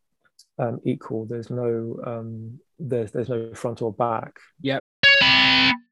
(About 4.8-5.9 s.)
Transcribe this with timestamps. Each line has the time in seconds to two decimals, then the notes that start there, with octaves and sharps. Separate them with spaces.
5.04 C#5
5.21 C4 B5